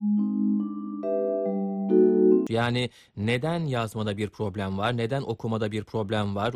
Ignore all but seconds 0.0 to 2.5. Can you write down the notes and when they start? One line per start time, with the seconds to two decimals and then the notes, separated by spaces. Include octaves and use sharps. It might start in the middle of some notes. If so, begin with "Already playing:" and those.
Already playing: G#3
0.17 C4 D#4
0.60 D4
1.03 G4 B4 E5
1.46 G3
1.89 A#3 D#4 F#4 A4
2.31 C4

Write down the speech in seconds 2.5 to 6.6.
Yani neden yazmada bir problem var, neden okumada bir problem var?